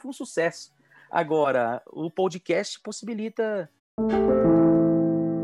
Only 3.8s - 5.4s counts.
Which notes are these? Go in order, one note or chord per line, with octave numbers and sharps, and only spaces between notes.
A3
G4
C4
E3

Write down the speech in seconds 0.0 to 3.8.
foi um sucesso. Agora, o podcast possibilita